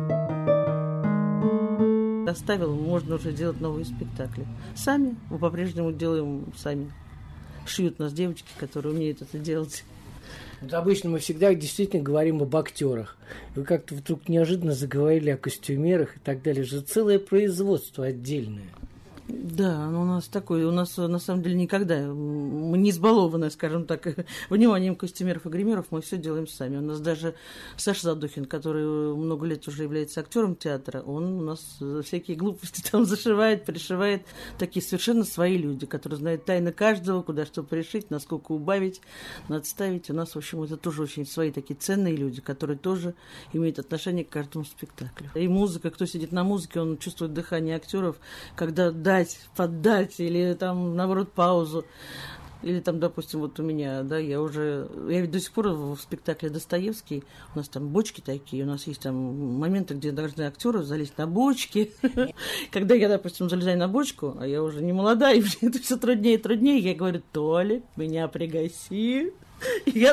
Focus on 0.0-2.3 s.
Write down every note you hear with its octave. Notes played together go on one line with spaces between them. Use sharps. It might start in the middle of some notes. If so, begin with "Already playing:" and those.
Already playing: D#3
E5
D#3
D5
D#3
G#3
A3
A3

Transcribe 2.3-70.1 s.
оставил, можно уже делать новые спектакли. Сами, мы по-прежнему делаем сами шьют нас девочки, которые умеют это делать. Вот обычно мы всегда действительно говорим об актерах. Вы как-то вдруг неожиданно заговорили о костюмерах и так далее. же целое производство отдельное. Да, ну, у нас такое, у нас на самом деле никогда, мы не избалованы, скажем так, вниманием костюмеров и гримеров, мы все делаем сами. У нас даже Саша Задухин, который много лет уже является актером театра, он у нас всякие глупости там зашивает, пришивает, такие совершенно свои люди, которые знают тайны каждого, куда что пришить, насколько убавить, надставить. У нас, в общем, это тоже очень свои такие ценные люди, которые тоже имеют отношение к каждому спектаклю. И музыка, кто сидит на музыке, он чувствует дыхание актеров, когда да, поддать, поддать, или там, наоборот, паузу. Или там, допустим, вот у меня, да, я уже, я ведь до сих пор в спектакле Достоевский, у нас там бочки такие, у нас есть там моменты, где должны актеры залезть на бочки. Когда я, допустим, залезаю на бочку, а я уже не молодая, и мне это все труднее и труднее, я говорю, Толик, меня пригаси. Я